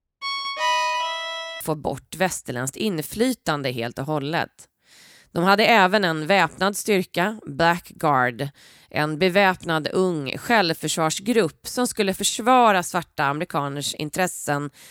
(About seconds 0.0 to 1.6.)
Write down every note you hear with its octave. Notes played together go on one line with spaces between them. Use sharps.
C#6
D#5 B5
E5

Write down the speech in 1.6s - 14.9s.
få bort västerländskt inflytande helt och hållet. De hade även en väpnad styrka, Black Guard, en beväpnad ung självförsvarsgrupp som skulle försvara svarta amerikaners intressen